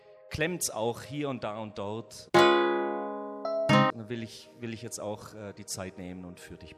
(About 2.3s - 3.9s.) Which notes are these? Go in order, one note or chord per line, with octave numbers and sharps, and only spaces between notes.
G#3 C#4 F4 B4
E5
C#3 G#3 C4 D#4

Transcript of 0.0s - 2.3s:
klemmt es auch hier und da und dort.